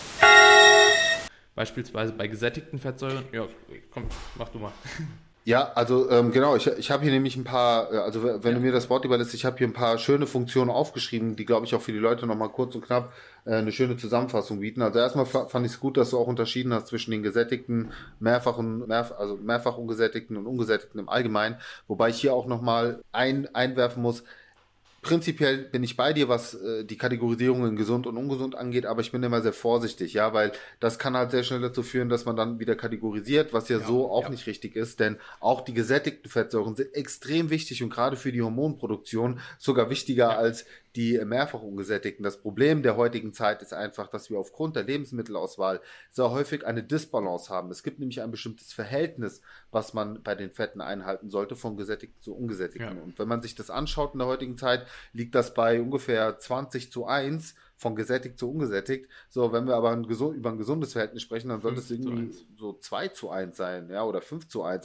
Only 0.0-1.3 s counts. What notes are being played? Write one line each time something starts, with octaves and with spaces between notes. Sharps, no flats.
F#4 G#4 E5 F5 A#6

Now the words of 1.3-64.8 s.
Beispielsweise bei gesättigten Fettsäuren, ja, komm, mach du mal. Ja, also ähm, genau, ich, ich habe hier nämlich ein paar, äh, also wenn ja. du mir das Wort überlässt, ich habe hier ein paar schöne Funktionen aufgeschrieben, die, glaube ich, auch für die Leute nochmal kurz und knapp äh, eine schöne Zusammenfassung bieten. Also erstmal fand ich es gut, dass du auch unterschieden hast zwischen den gesättigten, mehrfachen, mehr, also mehrfach ungesättigten und ungesättigten im Allgemeinen, wobei ich hier auch nochmal ein, einwerfen muss, Prinzipiell bin ich bei dir, was äh, die Kategorisierung in gesund und ungesund angeht, aber ich bin immer sehr vorsichtig, ja, weil das kann halt sehr schnell dazu führen, dass man dann wieder kategorisiert, was ja, ja so auch ja. nicht richtig ist, denn auch die gesättigten Fettsäuren sind extrem wichtig und gerade für die Hormonproduktion sogar wichtiger ja. als die mehrfach ungesättigten. Das Problem der heutigen Zeit ist einfach, dass wir aufgrund der Lebensmittelauswahl sehr häufig eine Disbalance haben. Es gibt nämlich ein bestimmtes Verhältnis, was man bei den Fetten einhalten sollte, von gesättigten zu ungesättigten. Ja. Und wenn man sich das anschaut in der heutigen Zeit, liegt das bei ungefähr 20 zu 1 von gesättigt zu ungesättigt. So, wenn wir aber ein über ein gesundes Verhältnis sprechen, dann sollte es irgendwie so 2 zu 1 sein, ja, oder 5 zu 1.